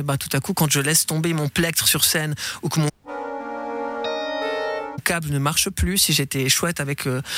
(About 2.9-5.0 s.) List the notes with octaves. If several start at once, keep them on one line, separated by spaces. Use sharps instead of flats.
B3 C#4 D4 A#4
A#3
D#5
C#3 C4 A4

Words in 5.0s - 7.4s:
câble ne marche plus, si j'étais chouette avec euh,